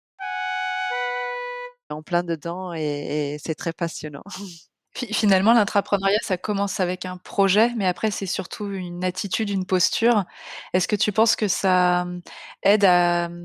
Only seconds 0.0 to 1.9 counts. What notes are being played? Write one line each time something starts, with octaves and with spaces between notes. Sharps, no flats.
F#5 G#5
B4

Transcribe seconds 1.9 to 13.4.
en plein dedans et, c'est très passionnant. Finalement, l'entrepreneuriat, ça commence avec un projet, mais après, c'est surtout une attitude, une posture. Est-ce que tu penses que ça aide à,